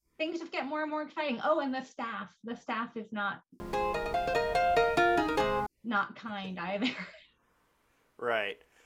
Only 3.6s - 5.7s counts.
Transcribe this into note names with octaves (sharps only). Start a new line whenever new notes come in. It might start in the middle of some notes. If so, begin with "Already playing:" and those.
Already playing: F2 F3 G#3
G#4 C5
A#4 D#5
D#5
C5 F5
C5
A#4 D#5
C5 F5
A#4 D#5
F4 A#4
D#4 G#4
A#4
C3 G#3 G#4 C5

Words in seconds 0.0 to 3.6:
things just get more and more exciting. Oh and the staff. The staff is not